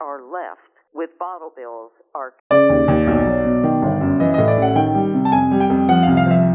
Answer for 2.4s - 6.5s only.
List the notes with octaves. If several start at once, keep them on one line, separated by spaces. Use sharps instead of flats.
C#3 D5
D#2
D#2
B1
F#3
B2
D#3
G1
F#2
E3 D#5
A2 D#5
D5
A1 F#5
D#3 G5
G3
C3
A5
F2 G#5
G3
G5
F2
F3 F#5
C2 F5
F5
F3 E5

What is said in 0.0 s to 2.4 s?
are left with bottle bills are